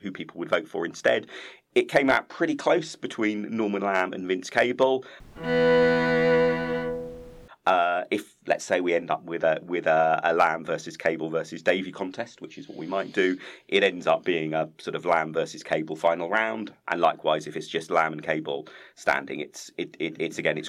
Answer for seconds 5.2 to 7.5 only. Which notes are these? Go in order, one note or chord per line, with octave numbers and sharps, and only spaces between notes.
E3 B3